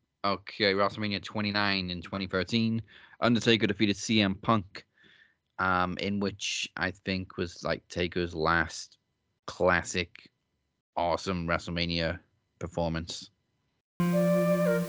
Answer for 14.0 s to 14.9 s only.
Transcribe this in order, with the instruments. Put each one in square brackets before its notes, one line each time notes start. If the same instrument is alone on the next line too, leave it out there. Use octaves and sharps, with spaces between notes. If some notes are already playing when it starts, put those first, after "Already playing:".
Already playing: [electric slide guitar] F3
[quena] D5
A#4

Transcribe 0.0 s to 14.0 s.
okay, WrestleMania 29 in 2013, Undertaker defeated CM Punk, um, in which I think was like Taker's last classic, awesome WrestleMania performance,